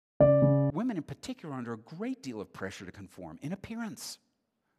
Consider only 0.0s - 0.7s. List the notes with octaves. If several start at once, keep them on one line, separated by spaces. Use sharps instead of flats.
C#3 D5
C#3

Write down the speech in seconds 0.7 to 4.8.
Women in particular are under a great deal of pressure to conform in appearance